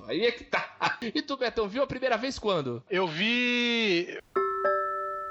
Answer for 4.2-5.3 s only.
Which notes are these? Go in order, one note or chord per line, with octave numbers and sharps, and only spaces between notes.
G4 E6 A6
D5 E6 A6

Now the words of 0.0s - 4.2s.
Aí é que tá. E tu, Betão, viu a primeira vez quando? Eu vi.